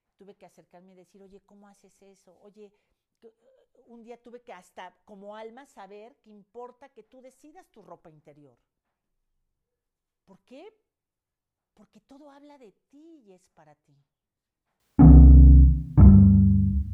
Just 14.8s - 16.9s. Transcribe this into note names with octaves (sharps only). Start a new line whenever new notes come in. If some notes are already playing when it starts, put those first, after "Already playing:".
C2 D#3 B3 C#4
D2 G2 D3